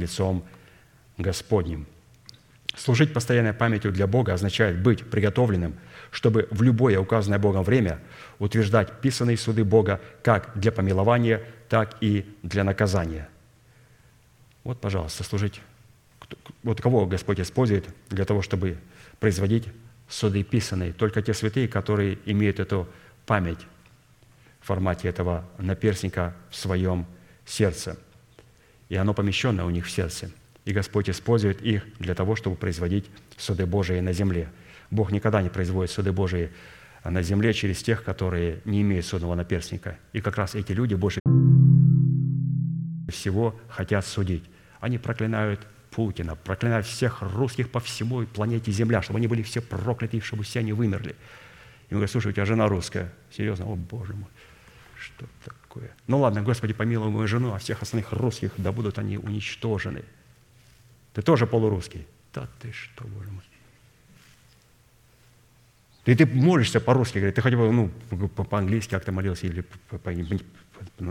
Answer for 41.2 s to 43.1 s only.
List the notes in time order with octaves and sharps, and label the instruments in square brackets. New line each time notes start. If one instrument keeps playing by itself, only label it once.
[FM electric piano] C3 E3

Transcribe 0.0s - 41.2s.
лицом Господним. Служить постоянной памятью для Бога означает быть приготовленным, чтобы в любое указанное Богом время утверждать писанные суды Бога как для помилования, так и для наказания. Вот, пожалуйста, служить. Вот кого Господь использует для того, чтобы производить суды писанные? Только те святые, которые имеют эту память в формате этого наперстника в своем сердце. И оно помещено у них в сердце– и Господь использует их для того, чтобы производить суды Божии на земле. Бог никогда не производит суды Божии на земле через тех, которые не имеют судного наперстника. И как раз эти люди больше